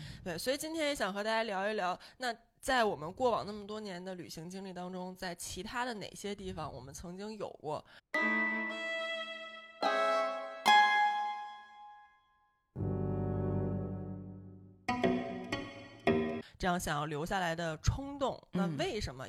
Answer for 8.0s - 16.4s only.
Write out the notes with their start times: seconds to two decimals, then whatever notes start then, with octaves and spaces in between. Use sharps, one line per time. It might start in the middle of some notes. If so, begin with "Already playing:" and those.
8.14 A3 D#4 E4 B6
8.70 E5
9.83 C4 G#4 C#5 E5 G5 G#5
10.66 G#5 C6
12.77 G1 F#3
14.89 B3
15.04 B1
15.53 C#4
16.07 D#2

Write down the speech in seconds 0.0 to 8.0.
对，所以今天也想和大家聊一聊那。在我们过往那么多年的旅行经历当中，在其他的哪些地方我们曾经有过